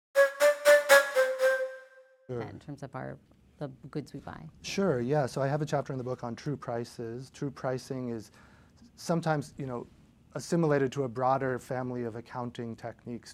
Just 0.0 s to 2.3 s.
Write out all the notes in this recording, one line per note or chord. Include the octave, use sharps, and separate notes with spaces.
C#5
D5
D5
C#5
C5
C5